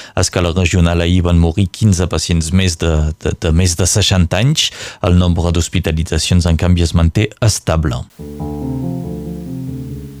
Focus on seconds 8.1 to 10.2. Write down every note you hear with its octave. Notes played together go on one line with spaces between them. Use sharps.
D2
D2
C3
F3
D2
F3
C3
D2
C#2